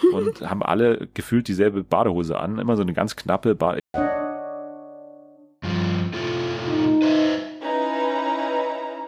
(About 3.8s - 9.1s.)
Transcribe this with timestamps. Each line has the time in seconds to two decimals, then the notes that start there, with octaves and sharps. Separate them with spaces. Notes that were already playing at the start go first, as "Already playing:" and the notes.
3.94 D4 C#5 D#5 F#5
5.63 G2 F3
6.13 A2 A3 F4
6.68 D#4
7.02 B4 C5 E5
7.61 C#4 D#4 E4 B4 A#5